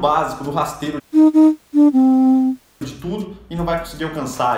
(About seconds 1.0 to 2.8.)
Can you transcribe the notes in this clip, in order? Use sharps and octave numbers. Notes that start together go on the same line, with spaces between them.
D#4
D#4
D4
C4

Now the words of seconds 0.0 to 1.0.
básico, no rasteiro